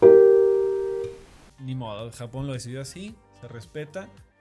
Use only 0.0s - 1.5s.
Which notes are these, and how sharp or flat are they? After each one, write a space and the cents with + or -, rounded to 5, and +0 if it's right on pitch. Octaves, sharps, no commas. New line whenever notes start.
G4 -10 A#4 +0